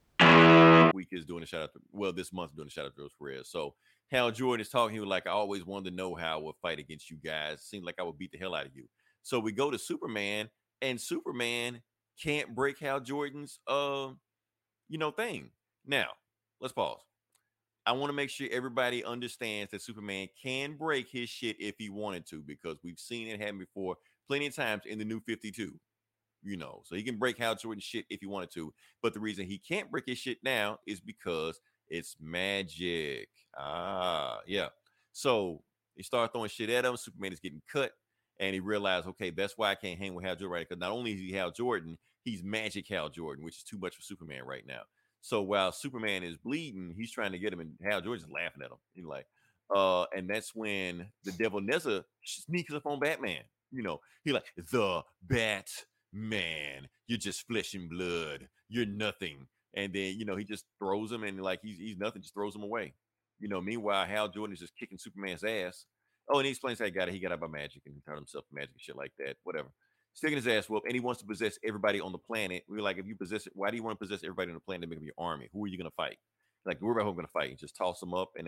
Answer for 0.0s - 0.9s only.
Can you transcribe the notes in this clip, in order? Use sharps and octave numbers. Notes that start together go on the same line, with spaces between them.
E2 E3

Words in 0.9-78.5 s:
week is doing a shout out to well, this month doing a shout out to George Perez. So Hal Jordan is talking. He was like, I always wanted to know how I would fight against you guys. Seemed like I would beat the hell out of you. So we go to Superman, and Superman can't break Hal Jordan's uh, you know, thing. Now, let's pause. I want to make sure everybody understands that Superman can break his shit if he wanted to, because we've seen it happen before plenty of times in the new 52. You know, so he can break Hal Jordan's shit if he wanted to. But the reason he can't break his shit now is because it's magic. Ah, yeah. So he started throwing shit at him. Superman is getting cut. And he realized, okay, that's why I can't hang with Hal Jordan right Because not only is he Hal Jordan, he's magic Hal Jordan, which is too much for Superman right now. So while Superman is bleeding, he's trying to get him, and Hal Jordan's laughing at him. He's like, uh, and that's when the devil Nezha sneaks up on Batman. You know, he like the Batman. You're just flesh and blood. You're nothing. And then you know he just throws him, and like he's he's nothing, just throws him away. You know, meanwhile Hal Jordan is just kicking Superman's ass. Oh, and he explains how he got it. He got it by magic and he turned himself magic and shit like that. Whatever. Sticking his ass whoop, and he wants to possess everybody on the planet. We're like, if you possess it, why do you want to possess everybody on the planet to make up your army? Who are you gonna fight? Like, worry about who I'm gonna fight. Just toss them up, and